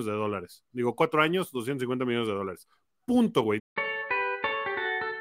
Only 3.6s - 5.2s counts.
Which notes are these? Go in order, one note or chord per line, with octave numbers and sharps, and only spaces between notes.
A4 C#5
G4 B4
A4 C#5
G4
F#4 A4
A4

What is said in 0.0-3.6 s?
de dólares. Digo, 4 años, 250 millones de dólares. Punto, güey.